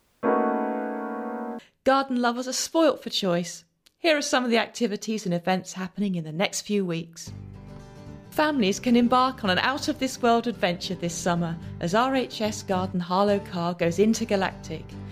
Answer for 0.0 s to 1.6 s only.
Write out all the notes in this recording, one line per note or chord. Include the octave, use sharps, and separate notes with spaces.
A3 A#3 C#4 D#4 F#4 B4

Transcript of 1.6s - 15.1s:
Garden lovers are spoilt for choice. Here are some of the activities and events happening in the next few weeks. Families can embark on an out of this world adventure this summer as RHS Garden Harlow Carr goes intergalactic.